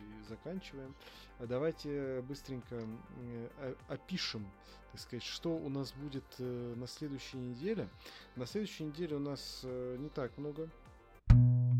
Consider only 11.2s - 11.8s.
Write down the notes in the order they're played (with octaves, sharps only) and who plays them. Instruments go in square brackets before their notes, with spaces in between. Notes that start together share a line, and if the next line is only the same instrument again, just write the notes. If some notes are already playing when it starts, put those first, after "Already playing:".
[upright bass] B2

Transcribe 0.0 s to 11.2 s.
заканчиваем. А Давайте быстренько э, опишем, так сказать, что у нас будет э, на следующей неделе. На следующей неделе у нас э, не так много